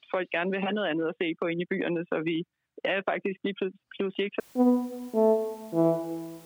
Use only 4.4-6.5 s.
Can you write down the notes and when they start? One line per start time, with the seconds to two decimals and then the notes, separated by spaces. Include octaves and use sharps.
4.56 B3
5.14 A3
5.74 E3